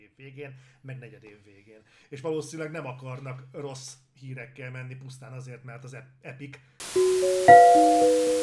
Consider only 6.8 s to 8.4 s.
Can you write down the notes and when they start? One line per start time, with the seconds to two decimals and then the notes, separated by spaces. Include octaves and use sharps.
6.96 F#4
7.22 C#5
7.48 B4 F5
7.75 D#4
8.01 B4
8.27 B4